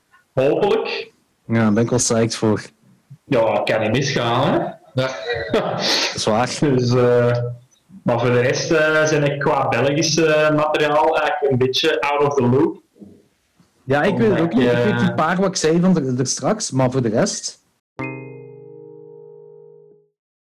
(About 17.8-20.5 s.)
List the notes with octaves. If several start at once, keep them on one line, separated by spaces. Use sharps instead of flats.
C3 D#3 D#4 G#4 A#4 C7 D#7